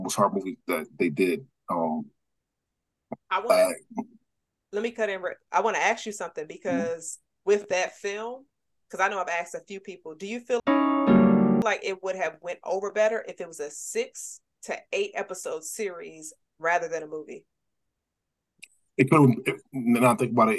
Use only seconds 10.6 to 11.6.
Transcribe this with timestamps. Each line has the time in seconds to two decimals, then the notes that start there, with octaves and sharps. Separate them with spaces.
10.67 C#4 D#4 E4
11.06 D3 F#3 G3 A#3